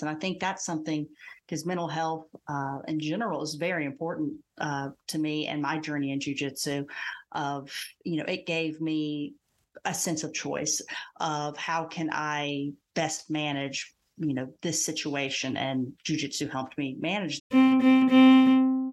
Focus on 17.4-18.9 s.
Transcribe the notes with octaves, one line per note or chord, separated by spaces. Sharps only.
C4
C4
C4